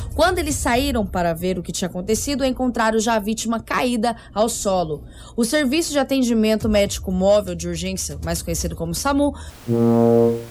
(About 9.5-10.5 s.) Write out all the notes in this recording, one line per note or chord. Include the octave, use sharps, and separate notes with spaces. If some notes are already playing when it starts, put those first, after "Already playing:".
A#2